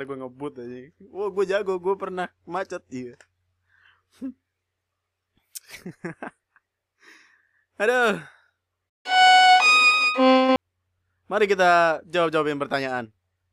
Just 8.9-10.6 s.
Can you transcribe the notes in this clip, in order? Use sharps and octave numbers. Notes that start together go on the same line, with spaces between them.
F#5
D#6
C4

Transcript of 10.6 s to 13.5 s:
Mari kita jawab-jawabin pertanyaan.